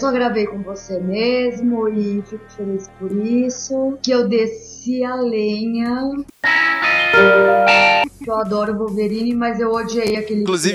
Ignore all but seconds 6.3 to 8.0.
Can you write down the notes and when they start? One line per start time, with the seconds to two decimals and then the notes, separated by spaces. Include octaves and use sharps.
6.44 C#4 E4 A#5 A#6
6.82 F4 D#5
6.99 G7
7.13 G3 G4 A#4 F6
7.48 F5
7.67 G5 A5 A#5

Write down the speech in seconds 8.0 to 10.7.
Que eu adoro Wolverine, mas eu odiei aquele Inclusive,